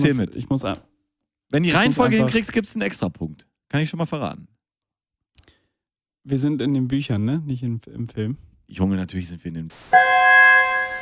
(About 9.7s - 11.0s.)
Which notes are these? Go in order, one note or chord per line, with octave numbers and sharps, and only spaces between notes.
C5 F#5 G#6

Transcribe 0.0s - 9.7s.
zähl muss, mit. ich muss an. Wenn die Reihenfolge hinkriegst, gibt's einen Extrapunkt. Kann ich schon mal verraten. Wir sind in den Büchern, ne? Nicht im, im Film. Junge, natürlich sind wir in den